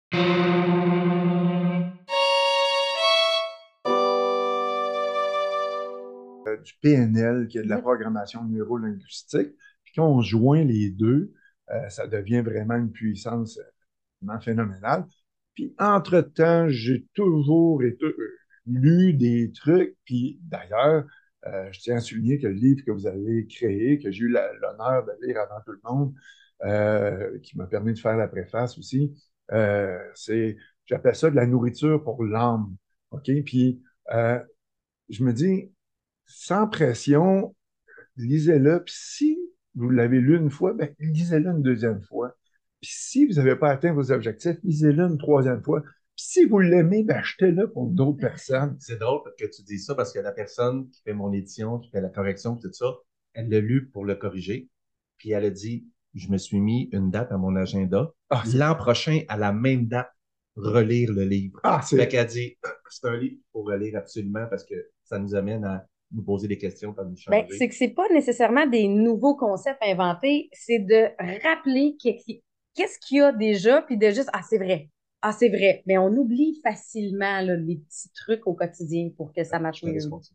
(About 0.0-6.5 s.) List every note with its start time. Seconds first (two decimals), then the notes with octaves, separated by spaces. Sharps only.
0.13 F3 F#3
2.10 C#5 A#5
2.97 E5 C#6
3.85 G3 B3 D5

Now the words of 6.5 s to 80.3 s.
du PNL, qui est de la programmation neurolinguistique. Puis quand on joint les deux, ça devient vraiment une puissance vraiment phénoménale. Puis entre-temps, j'ai toujours été, lu des trucs. Puis d'ailleurs, je tiens à souligner que le livre que vous avez créé, que j'ai eu l'honneur de lire avant tout le monde, euh, qui m'a permis de faire la préface aussi. Euh, c'est, j'appelle ça de la nourriture pour l'âme. OK? Puis, euh, je me dis, sans pression, lisez-le. Puis si vous l'avez lu une fois, ben, lisez-le une deuxième fois. Puis si vous n'avez pas atteint vos objectifs, lisez-le une troisième fois. Puis si vous l'aimez, ben, achetez-le pour d'autres personnes. C'est drôle que tu dis ça parce que la personne qui fait mon édition, qui fait la correction, tout ça, elle l'a lu pour le corriger. Puis elle a dit, je me suis mis une date à mon agenda. Ah, L'an prochain, à la même date, relire le livre. Ah, c'est... Fait qu'elle dit, c'est un livre qu'il faut relire absolument parce que ça nous amène à nous poser des questions, pas nous changer. Ben, c'est que c'est pas nécessairement des nouveaux concepts inventés, c'est de rappeler qu'est-ce qu'il y a déjà, puis de juste, ah, c'est vrai. Ah, c'est vrai. Mais on oublie facilement là, les petits trucs au quotidien pour que ça marche mieux.